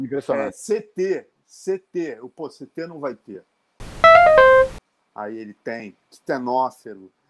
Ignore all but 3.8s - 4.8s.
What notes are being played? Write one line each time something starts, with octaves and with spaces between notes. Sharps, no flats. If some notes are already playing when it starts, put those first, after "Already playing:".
E5
F5
D#5
C5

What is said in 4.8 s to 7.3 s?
Aí ele tem quitenófero,